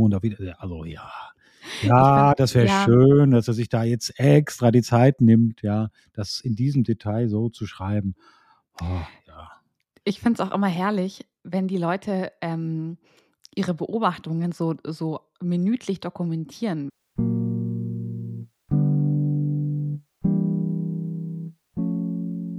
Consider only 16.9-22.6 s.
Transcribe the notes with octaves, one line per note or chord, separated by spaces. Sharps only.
A#2 F#3 A#3
D3 G3 B3 D4
E3 G3 A#3 D4
F3 A3 C#4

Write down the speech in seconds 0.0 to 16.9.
und da wieder, also ja. Ja, find, das wäre ja. schön, dass er sich da jetzt extra die Zeit nimmt, ja, das in diesem Detail so zu schreiben. Oh, ja. Ich finde es auch immer herrlich, wenn die Leute ähm, ihre Beobachtungen so, so minütlich dokumentieren,